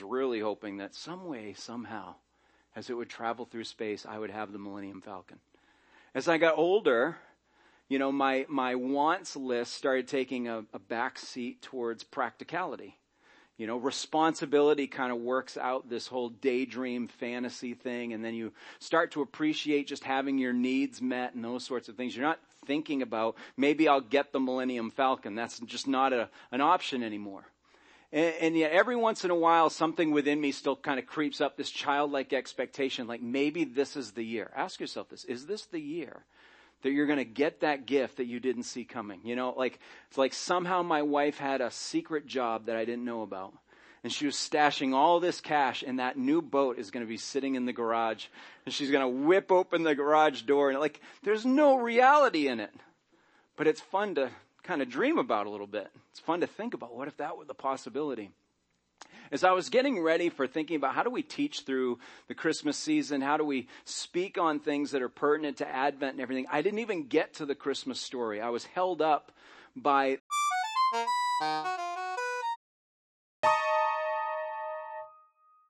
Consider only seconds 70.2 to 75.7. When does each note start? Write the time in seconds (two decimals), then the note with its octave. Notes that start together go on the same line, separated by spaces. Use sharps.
70.32 D6
70.51 F#5
70.63 A5
70.76 C6
70.93 A#3
71.07 B5
71.40 D#3
71.64 F#4
71.77 F4
71.95 F#4
72.17 B4
72.42 A#5
73.43 D#5 A5 A#5 C#6 D#6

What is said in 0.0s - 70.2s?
really hoping that some way, somehow, as it would travel through space, I would have the Millennium Falcon. As I got older, you know, my, my wants list started taking a, a back seat towards practicality. You know, responsibility kind of works out this whole daydream fantasy thing and then you start to appreciate just having your needs met and those sorts of things. You're not thinking about, maybe I'll get the Millennium Falcon. That's just not a, an option anymore. And, and yet every once in a while something within me still kind of creeps up this childlike expectation like maybe this is the year. Ask yourself this, is this the year that you're going to get that gift that you didn't see coming. You know, like, it's like somehow my wife had a secret job that I didn't know about. And she was stashing all this cash and that new boat is going to be sitting in the garage and she's going to whip open the garage door and like, there's no reality in it. But it's fun to kind of dream about a little bit. It's fun to think about what if that were the possibility. As I was getting ready for thinking about how do we teach through the Christmas season, how do we speak on things that are pertinent to Advent and everything, I didn't even get to the Christmas story. I was held up by